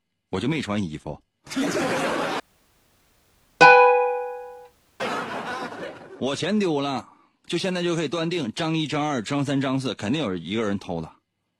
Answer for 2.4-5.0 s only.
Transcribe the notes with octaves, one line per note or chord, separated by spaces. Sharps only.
B4 G5 G#5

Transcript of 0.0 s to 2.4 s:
我就没穿衣服。